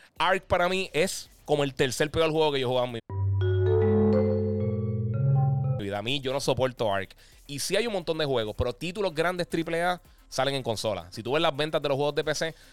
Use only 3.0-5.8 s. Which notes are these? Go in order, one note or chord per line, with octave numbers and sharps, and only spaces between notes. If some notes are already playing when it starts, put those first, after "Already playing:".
G2
F#4
A4
G#3
C5
A#2
C#3
G5
C3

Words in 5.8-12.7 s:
vida. A mí yo no soporto Ark. Y sí hay un montón de juegos, pero títulos grandes AAA salen en consola. Si tú ves las ventas de los juegos de PC,